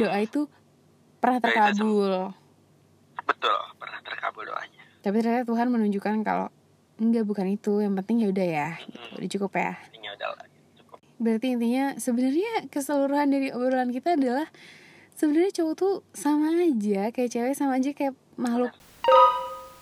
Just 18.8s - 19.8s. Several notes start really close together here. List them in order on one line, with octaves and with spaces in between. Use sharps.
A#5 C5 D#6 B5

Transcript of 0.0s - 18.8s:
doa itu pernah terkabul. Betul pernah terkabul doanya Tapi ternyata Tuhan menunjukkan kalau enggak bukan itu. Yang penting ya udah ya. Gitu. Mm-mm. Udah cukup ya. ini udah lah cukup Berarti intinya sebenarnya keseluruhan dari obrolan kita adalah sebenarnya cowok tuh sama aja kayak cewek sama aja kayak makhluk